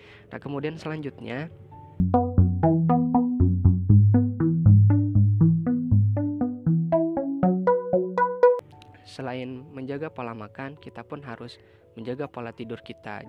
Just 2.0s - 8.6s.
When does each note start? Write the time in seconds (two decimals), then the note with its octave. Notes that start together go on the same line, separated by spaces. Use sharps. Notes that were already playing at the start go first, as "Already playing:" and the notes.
Already playing: F#2
2.14 B3
2.38 F#2
2.63 E3
2.89 B3
3.14 B3
3.40 F#2
3.65 F#2
3.89 G#2
4.14 B3
4.40 E3
4.66 G#2
4.90 D4
5.15 G#2
5.41 E3
5.67 B3
5.91 G#2
6.17 D4
6.41 B3
6.66 E3
6.92 E4
7.17 C#4
7.43 F#3
7.67 B4
7.93 F#3
8.18 B4
8.43 B4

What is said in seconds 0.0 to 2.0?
Nah, kemudian selanjutnya